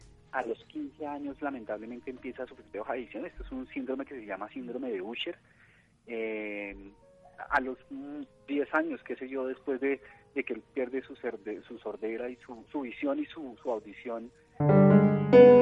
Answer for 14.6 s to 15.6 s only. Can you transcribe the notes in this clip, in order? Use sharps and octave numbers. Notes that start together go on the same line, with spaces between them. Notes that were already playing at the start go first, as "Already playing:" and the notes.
Already playing: D3
G3
G#3
B3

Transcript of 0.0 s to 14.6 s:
a los 15 años lamentablemente empieza a sufrir de hoja Esto es un síndrome que se llama síndrome de Usher. Eh, a los 10 años, qué sé yo, después de, que él pierde su, su sordera y su, su visión y su, su audición,